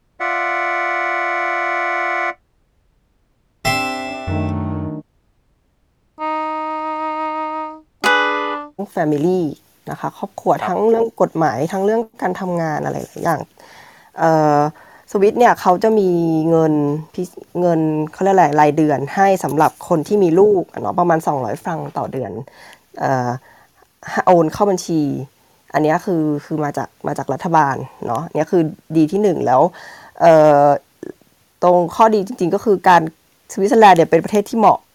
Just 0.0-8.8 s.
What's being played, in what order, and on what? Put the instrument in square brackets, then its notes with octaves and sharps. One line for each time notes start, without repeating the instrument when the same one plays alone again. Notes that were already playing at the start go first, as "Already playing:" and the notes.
[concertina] F4 D5 E5 F#5
[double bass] C4 D4 [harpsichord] G4 E5 C6
[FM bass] F#2 [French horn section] D#3 D4 [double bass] F#3 A3
[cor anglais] D#4
[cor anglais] D4 [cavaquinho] G#4 B4